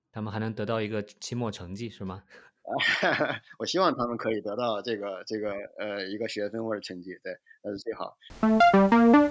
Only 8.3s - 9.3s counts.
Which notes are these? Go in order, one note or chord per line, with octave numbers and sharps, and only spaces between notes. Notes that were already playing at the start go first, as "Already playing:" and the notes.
A3
F5
G3
A#3
D4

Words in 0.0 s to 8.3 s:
他们还能得到一个期末成绩是吗？我希望他们可以得到这个这个呃一个学分或者成绩，对，那是最好。